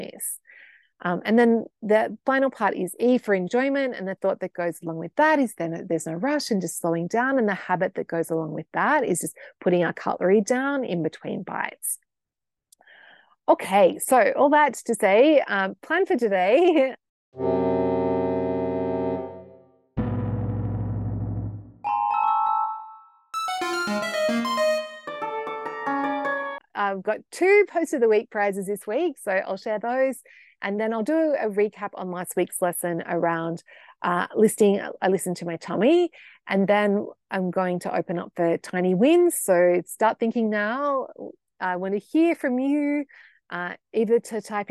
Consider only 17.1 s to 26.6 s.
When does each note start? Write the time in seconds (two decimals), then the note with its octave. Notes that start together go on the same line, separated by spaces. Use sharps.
17.35 F#2 C3
19.97 A#1 G#2 B2 B3
21.84 G#5 A#5 C6
22.11 A5 E6
22.23 C#6 E6
22.46 E6
23.34 E6
23.48 F#5
23.61 F4
23.73 F6
23.87 G#3
24.02 E5
24.14 D#5
24.29 A#3
24.45 C6
24.57 D#5
25.07 D5
25.22 A4
25.47 D6
25.66 A#5
25.86 C#4
26.04 D5
26.25 C#5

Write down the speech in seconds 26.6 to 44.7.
I've got two post of the week prizes this week, so I'll share those. And then I'll do a recap on last week's lesson around uh, listing. I listened to my tummy, and then I'm going to open up for tiny wins. So start thinking now. I want to hear from you, uh, either to type